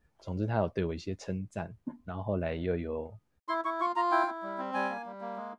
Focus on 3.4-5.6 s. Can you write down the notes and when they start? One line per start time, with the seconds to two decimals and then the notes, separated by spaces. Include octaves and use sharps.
3.48 E4 C6
3.65 E4 C#6
3.80 F4 C#6
3.96 F4 A#5
4.11 E4 G5
4.27 E4
4.42 G3
4.58 C4
4.74 G3 G#5
4.89 A#3
5.06 G3
5.21 A#3
5.36 G#3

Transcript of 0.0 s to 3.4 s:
总之，他有对我一些称赞，然后后来又有